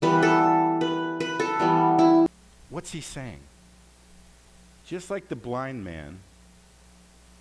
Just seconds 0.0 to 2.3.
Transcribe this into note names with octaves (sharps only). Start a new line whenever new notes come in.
E3 G3 B3 B4
A4
B4
B4
A4
E3 G3 B3
E4